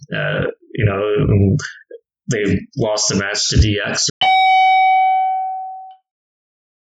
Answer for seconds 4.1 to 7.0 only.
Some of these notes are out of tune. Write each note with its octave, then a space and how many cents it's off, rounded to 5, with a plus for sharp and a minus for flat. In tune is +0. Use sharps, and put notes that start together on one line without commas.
F#5 +40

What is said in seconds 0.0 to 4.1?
Uh, you know, they lost the match to DX